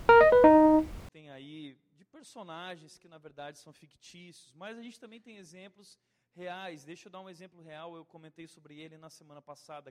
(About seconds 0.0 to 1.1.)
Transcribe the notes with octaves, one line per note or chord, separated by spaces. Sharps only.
A#4
D#5
B4
D#4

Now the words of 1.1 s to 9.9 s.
tem aí de personagens que na verdade são fictícios, mas a gente também tem exemplos reais. Deixa eu dar um exemplo real, eu comentei sobre ele na semana passada,